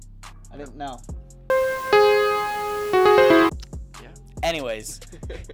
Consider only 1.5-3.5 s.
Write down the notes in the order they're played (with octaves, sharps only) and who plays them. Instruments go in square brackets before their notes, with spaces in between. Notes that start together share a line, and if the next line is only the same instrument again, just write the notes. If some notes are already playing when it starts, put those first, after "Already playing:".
Already playing: [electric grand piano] C5
G#4
F#4
G#4
C5
E4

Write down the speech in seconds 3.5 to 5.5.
Yeah. Anyways,